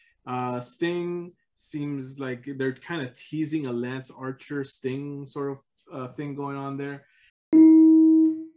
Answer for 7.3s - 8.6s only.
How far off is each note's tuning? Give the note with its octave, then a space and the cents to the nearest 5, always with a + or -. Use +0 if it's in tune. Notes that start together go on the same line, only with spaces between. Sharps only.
D#4 +45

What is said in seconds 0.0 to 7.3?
uh sting seems like they're kind of teasing a Lance Archer Sting sort of uh, thing going on there.